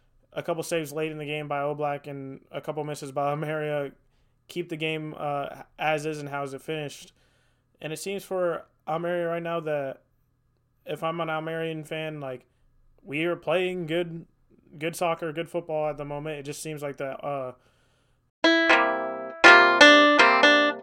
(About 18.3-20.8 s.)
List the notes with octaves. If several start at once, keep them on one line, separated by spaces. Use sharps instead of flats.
E4
C3 G3 A#3
C3 G3 A#3 F4
D4
C3 G3 A#3 C4
D4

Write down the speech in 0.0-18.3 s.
a couple saves late in the game by Oblak and a couple misses by Almeria keep the game uh, as is and how is it finished. And it seems for Almeria right now that if I'm an Almerian fan, like we are playing good, good soccer, good football at the moment. It just seems like that uh,